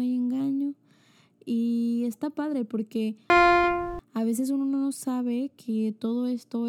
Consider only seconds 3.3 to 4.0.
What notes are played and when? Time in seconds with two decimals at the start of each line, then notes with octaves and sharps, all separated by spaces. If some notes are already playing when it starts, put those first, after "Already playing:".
Already playing: F4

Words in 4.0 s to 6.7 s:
a veces uno no sabe que todo esto